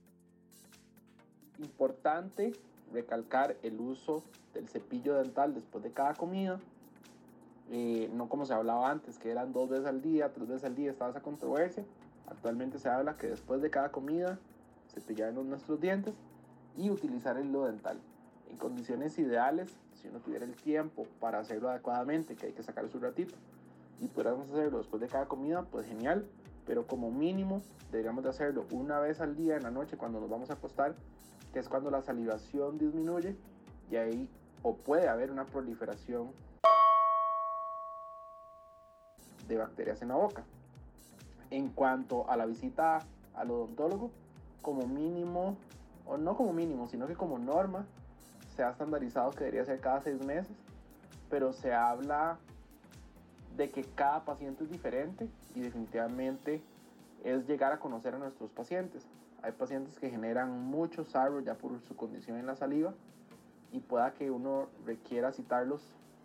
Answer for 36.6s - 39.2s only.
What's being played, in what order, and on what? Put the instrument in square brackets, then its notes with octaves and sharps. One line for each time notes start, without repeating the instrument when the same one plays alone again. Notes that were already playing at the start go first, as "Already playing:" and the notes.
[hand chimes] E5 C#6